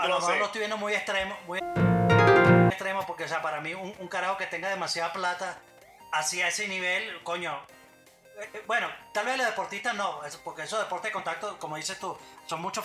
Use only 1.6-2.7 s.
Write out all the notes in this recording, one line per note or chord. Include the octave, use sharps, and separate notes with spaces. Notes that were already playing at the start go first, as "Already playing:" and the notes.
Already playing: F4
A#1 A2 F3
A#1 A2 F3 A#4
G#4
G4
F4
A#1 A#2 F3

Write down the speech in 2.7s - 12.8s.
extremo, porque, o sea, para mí, un, un carajo que tenga demasiada plata hacia ese nivel, coño. Eh, Bueno, tal vez los deportistas no, porque esos deportes de contacto, como dices tú, son muchos